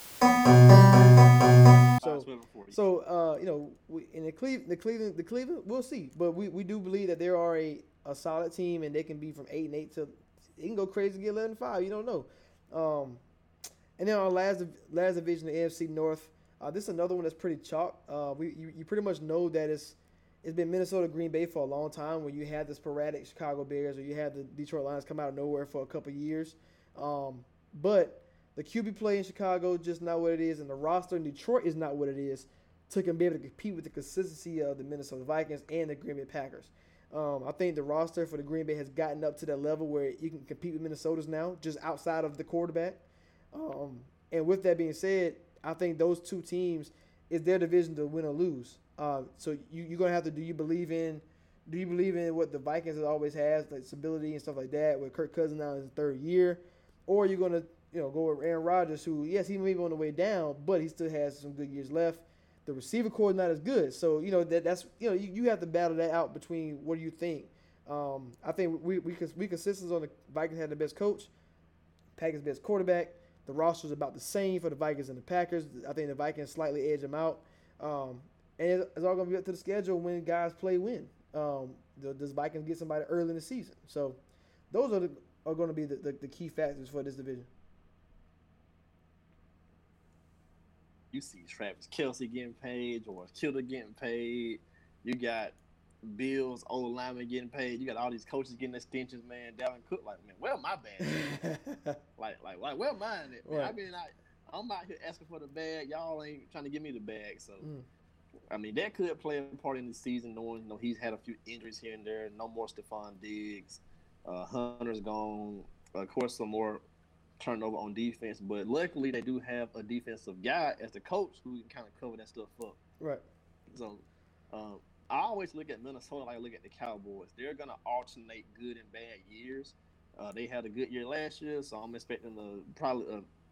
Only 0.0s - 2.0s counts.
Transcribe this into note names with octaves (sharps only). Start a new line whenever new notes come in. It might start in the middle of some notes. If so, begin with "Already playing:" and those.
B3
B2
G3
B2
B3
B2
B3